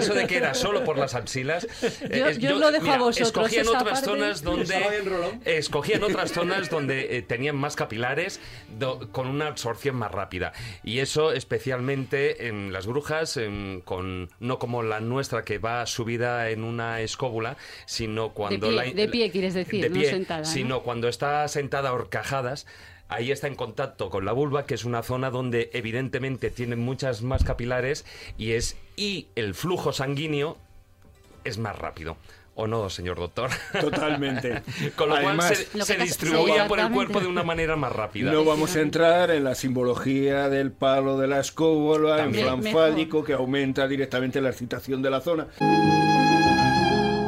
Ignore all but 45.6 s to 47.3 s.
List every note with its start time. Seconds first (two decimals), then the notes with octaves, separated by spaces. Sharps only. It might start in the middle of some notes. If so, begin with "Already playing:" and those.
Already playing: D#3 G#3 C4 G#5
45.69 E4
45.85 D#3
46.00 G#3
46.15 C4
46.31 E4
46.45 C2
46.60 C3
46.76 F3
46.91 G#3